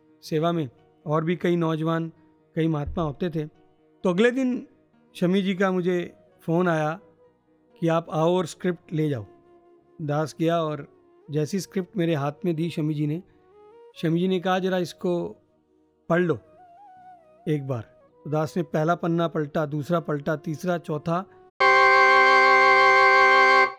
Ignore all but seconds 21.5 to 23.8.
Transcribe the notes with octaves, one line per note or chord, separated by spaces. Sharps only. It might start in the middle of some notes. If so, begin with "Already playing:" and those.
G4 C5 C#6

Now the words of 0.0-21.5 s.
सेवा में और भी कई नौजवान, कई महात्मा होते थे। तो अगले दिन शमी जी का मुझे फ़ोन आया कि आप आओ और स्क्रिप्ट ले जाओ। दास गया और जैसी स्क्रिप्ट मेरे हाथ में दी शमी जी ने, शमी जी ने कहा, जरा इसको पढ़ लो एक बार। तो दास ने पहला पन्ना पलटा, दूसरा पलटा, तीसरा, चौथा।